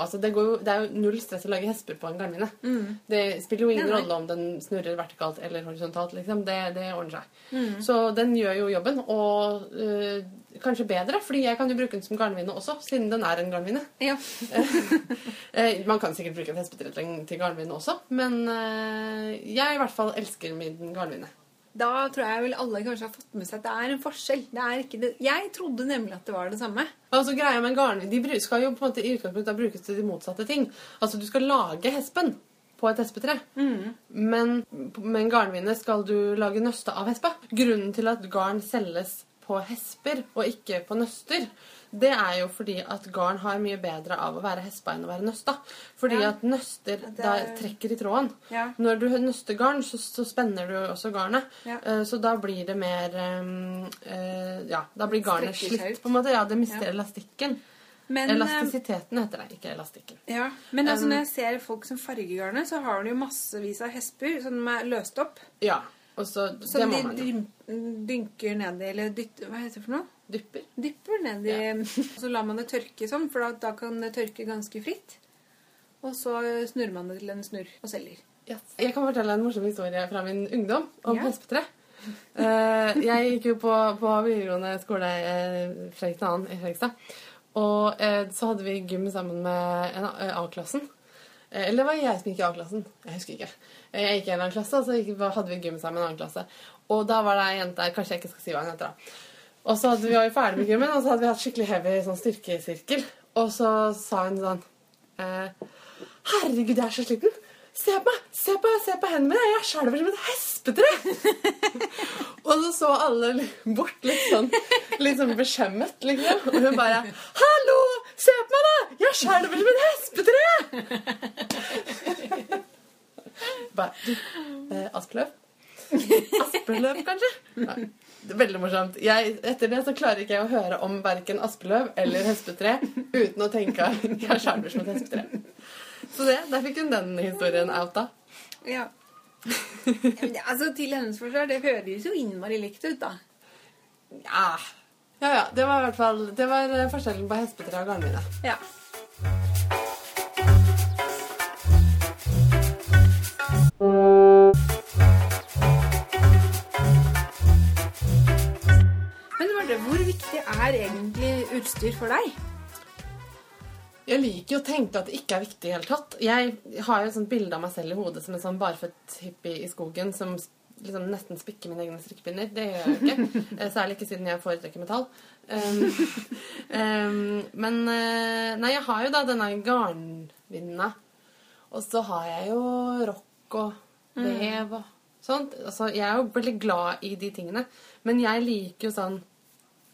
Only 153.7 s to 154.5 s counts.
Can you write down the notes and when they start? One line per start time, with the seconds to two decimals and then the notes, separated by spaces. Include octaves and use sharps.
153.81 G3